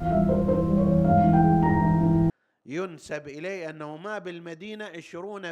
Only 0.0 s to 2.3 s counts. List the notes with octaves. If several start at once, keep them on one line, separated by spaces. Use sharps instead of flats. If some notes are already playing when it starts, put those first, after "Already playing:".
Already playing: E2 F3 F5
G3 E5
G3 C5
E3 C5
G3
C#5
E2
G#2 F5
E3
G5
G#3
G#2 A#5
E3
E3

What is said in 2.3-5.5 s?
ينسب إليه أنه ما بالمدينة عشرون